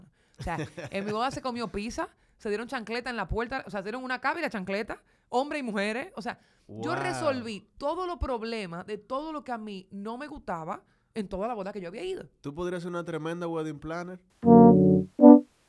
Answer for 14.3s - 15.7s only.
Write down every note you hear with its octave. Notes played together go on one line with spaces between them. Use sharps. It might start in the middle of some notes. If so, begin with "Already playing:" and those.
F#2 D3 F#3 A#3
B3 D4